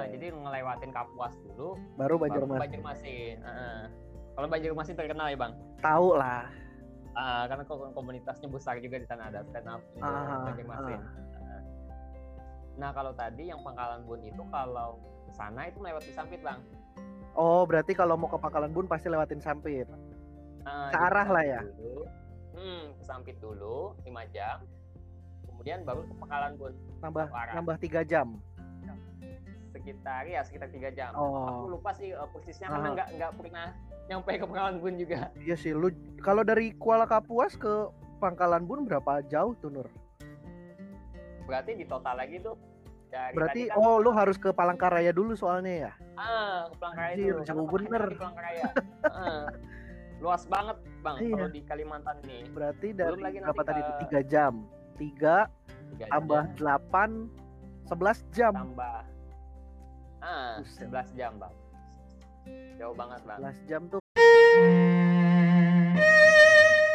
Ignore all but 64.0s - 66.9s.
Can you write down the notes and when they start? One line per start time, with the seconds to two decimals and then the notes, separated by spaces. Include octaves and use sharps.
64.17 A#4
64.55 F3
65.98 D#5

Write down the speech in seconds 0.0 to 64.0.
Iya. jadi ngelewatin Kapuas dulu, baru baru ke Banjarmasin. Banjarmasin. Ah, kalau Banjarmasin terkenal ya bang. Tahu lah. Ah, karena ko- komunitasnya besar juga di sana ada stand up Indo Ah, Banjarmasin. Ah. Nah kalau tadi yang Pangkalan Bun itu kalau sana itu melewati Sampit bang. Oh, berarti kalau mau ke Pangkalan Bun pasti lewatin Sampit. Ah, Searah lah ya? Dulu. Hmm, ke Sampit dulu 5 jam. Kemudian baru ke Pangkalan Bun Nambah arah. nambah tiga jam. sekitar ya sekitar tiga jam. Oh. Aku lupa sih eh, persisnya karena Ah. nggak nggak pernah nyampe ke Pangkalan Bun juga. Iya sih, lu kalau dari Kuala Kapuas ke Pangkalan Bun berapa jauh tuh Nur? Berarti di total lagi tuh dari Berarti tadi kan, oh lu harus ke Palangkaraya dulu soalnya ya? ah ke Palangkaraya Anjir, dulu. jauh bener. Palangkaraya. Ah. Luas banget bang Iya. kalau di Kalimantan nih. Berarti dari Belum lagi berapa nanti tadi ke- tuh? Tiga jam. Tiga Tiga tambah jam, delapan, sebelas jam. tambah ah Buset. 11 jam bang jauh banget bang 11 jam tuh